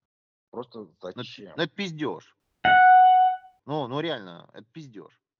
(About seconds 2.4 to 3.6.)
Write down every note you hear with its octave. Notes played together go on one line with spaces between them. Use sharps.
F#5